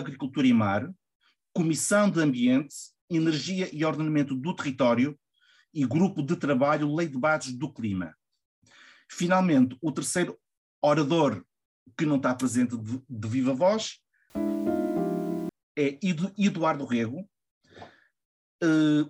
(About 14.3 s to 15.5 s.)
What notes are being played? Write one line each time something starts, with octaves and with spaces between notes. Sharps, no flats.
G#3 D4 E4
B3 D#4 F4
F3 F4 G4
E4